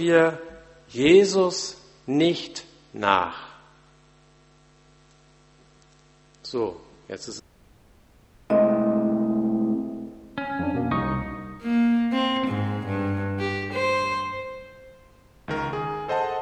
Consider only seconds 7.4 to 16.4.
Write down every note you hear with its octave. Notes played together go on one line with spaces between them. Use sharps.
A2 C3 G#3 D#5
C#4
F2 D4
B2 A#3
C2 D#4 C#6 D#6
A#3
C4
G#2
G2
G4
C5
C#2 D#3 A#4
G#4
A4 C5 D#5 F#5 A5